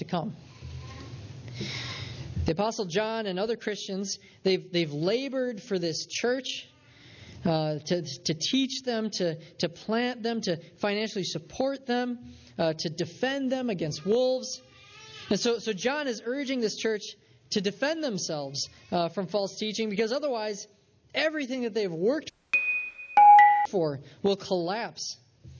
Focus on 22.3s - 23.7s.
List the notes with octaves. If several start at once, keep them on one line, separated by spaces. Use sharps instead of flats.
D#7
G#5
B6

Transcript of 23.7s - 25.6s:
for will collapse